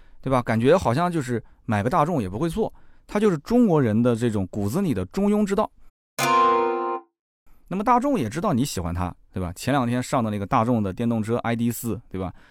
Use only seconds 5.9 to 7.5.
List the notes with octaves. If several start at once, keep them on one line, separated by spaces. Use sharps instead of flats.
B3 C4 F4 A#4